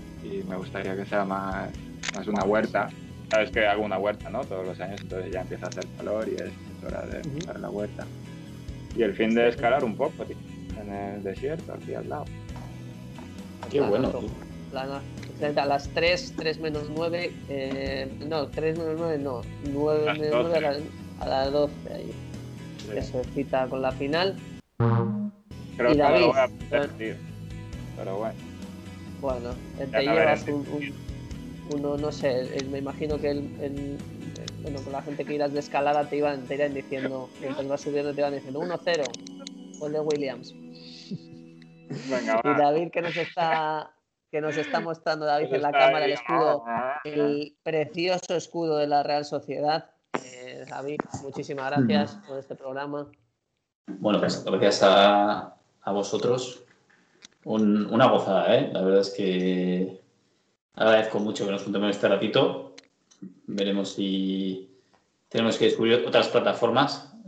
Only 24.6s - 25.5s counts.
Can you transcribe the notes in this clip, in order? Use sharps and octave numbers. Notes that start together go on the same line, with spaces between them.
A#2 A#3
G#3
F#3
G#3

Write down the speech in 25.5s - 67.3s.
Creo Y David, lo voy a aprender, bueno. tío. Pero bueno. Bueno, eh, Ya te llevas un, un- uno, no sé, el- me imagino que el, el- el- bueno, con la gente que irás de escalada te iban, te irán diciendo, mientras vas subiendo te iban diciendo 1-0, gol de Williams. Venga, Y va. David que nos está que nos está mostrando David en la cámara el escudo, el precioso escudo de la Real Sociedad. Eh, David, muchísimas gracias por este programa. Bueno, pues gracias a, a vosotros. Un- una gozada, ¿eh? La verdad es que agradezco mucho que nos juntemos este ratito. Veremos si tenemos que descubrir otras plataformas.